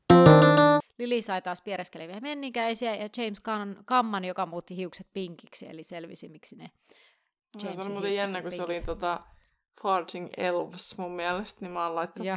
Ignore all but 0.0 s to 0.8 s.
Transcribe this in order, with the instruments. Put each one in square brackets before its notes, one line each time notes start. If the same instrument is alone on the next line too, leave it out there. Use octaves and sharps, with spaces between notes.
[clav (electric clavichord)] F3 [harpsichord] C4
[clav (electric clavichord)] D#3 [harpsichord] D4
[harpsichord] D4
D4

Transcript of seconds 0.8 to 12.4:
Lili sai taas piereskeleviä menninkäisiä ja James Kamman, joka muutti hiukset pinkiksi, eli selvisi miksi ne James se on muuten jännä, kun se oli tota Farging Elves mun mielestä, niin mä oon laittanut ja.